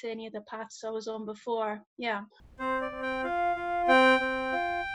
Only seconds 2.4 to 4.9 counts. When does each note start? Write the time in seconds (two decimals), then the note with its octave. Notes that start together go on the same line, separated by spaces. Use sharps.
2.59 C4 C5
2.81 D5
2.92 C4
3.02 G5
3.24 F4 F5
3.56 F4
3.88 C4 G5
4.20 C4
4.52 F4